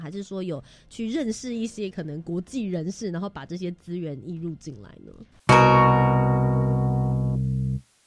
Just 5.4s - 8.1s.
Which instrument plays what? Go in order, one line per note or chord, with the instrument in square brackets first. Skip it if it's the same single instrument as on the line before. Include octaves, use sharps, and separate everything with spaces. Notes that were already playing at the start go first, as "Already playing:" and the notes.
[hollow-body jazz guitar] C2 [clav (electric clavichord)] B2 [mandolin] F#4 A#4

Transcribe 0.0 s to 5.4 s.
还是说有去认识一些可能国际人士，然后把这些资源引入进来呢？